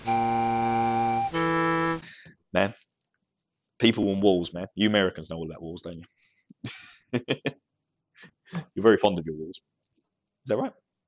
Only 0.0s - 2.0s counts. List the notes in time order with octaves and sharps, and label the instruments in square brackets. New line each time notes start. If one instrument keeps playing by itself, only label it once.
[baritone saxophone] A#2 [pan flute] G5
[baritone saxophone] E3 [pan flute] A4